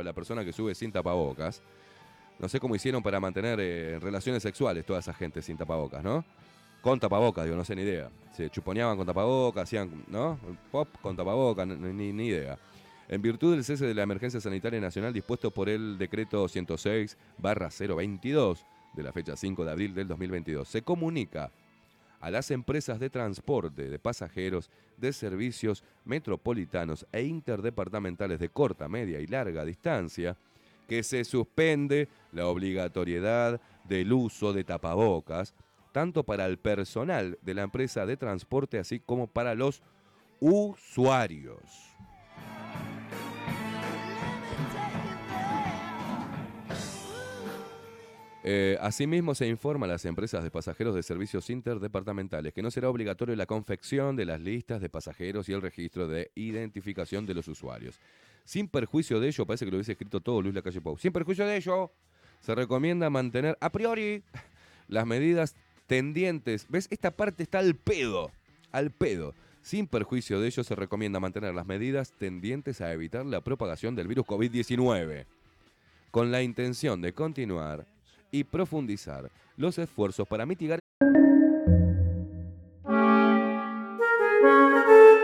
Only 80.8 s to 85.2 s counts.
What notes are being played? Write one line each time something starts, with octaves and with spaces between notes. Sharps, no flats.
C#4
D#4
F2
A3 C#4 G4
A#4
G#4
C#4
A#4
A4